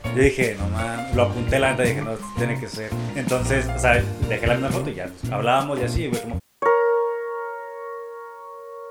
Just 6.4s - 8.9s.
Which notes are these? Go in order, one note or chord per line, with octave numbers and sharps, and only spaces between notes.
A#4 C#5